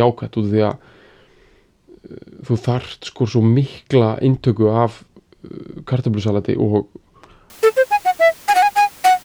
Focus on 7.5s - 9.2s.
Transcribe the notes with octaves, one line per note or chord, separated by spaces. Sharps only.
A4
C5
G#5
F#5
E5
G#5
F#5
G#5
G#5
F#5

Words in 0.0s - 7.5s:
jákvætt út af því að þú þarft sko svo mikla intöku af uh, kartablusalati og,